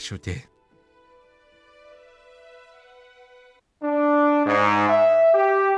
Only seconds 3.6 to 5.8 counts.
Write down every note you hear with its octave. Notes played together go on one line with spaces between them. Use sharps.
D4
G#2
E5
G4